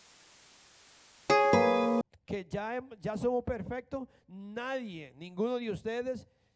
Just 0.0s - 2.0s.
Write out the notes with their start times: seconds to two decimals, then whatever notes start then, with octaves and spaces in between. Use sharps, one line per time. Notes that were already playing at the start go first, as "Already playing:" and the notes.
1.30 G#4 C#5 D#6
1.53 A#3 B4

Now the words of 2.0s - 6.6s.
que ya, ya somos perfectos. Nadie, ninguno de ustedes